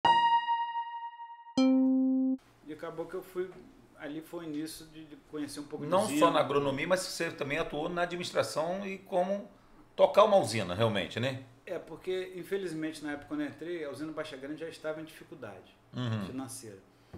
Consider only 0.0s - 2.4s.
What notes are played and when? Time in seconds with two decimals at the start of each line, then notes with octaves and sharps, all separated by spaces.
0.05 A#5
1.58 C4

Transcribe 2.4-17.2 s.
E acabou que eu fui ali foi o início de, de conhecer um pouco Não só na agronomia, mas você também atuou na administração e como tocar uma usina, realmente, né? É, porque infelizmente na época quando eu entrei, a usina Baixa Grande já estava em dificuldade uhum. financeira.